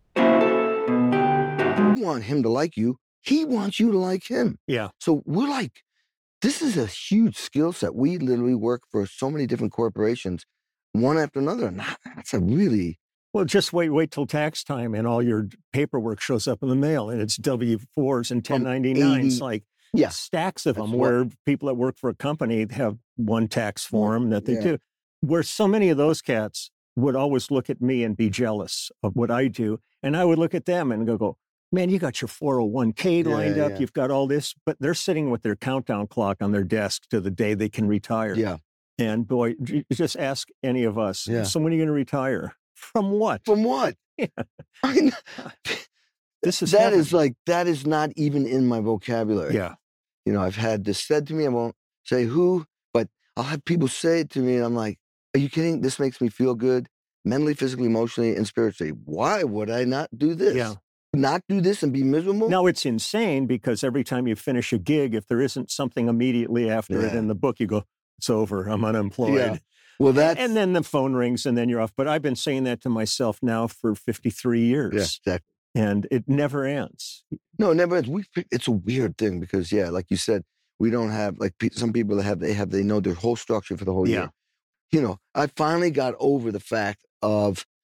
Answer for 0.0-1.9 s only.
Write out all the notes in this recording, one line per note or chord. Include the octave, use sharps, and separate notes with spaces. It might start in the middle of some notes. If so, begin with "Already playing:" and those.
A#3 C#4 E4 F#4 C5
A4
B2
D2 G4
G#2 F#4 G4
B1 G2 G#3